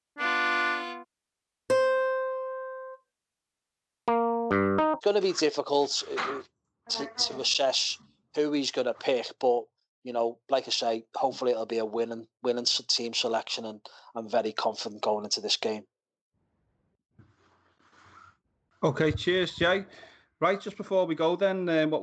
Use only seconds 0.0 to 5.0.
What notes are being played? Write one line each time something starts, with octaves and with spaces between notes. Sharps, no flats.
B3 D4 F4
C5
A#3
G2
D#4